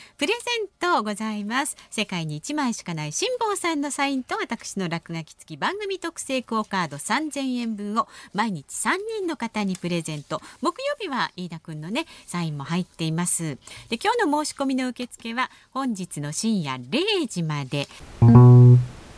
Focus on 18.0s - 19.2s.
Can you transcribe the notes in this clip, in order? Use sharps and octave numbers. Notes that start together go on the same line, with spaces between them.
A#2
A#3
B2